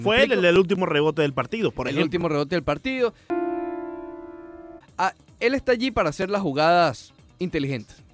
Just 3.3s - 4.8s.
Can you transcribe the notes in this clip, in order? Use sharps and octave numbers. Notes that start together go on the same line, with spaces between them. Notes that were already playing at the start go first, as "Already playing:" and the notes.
Already playing: D4 E4 F4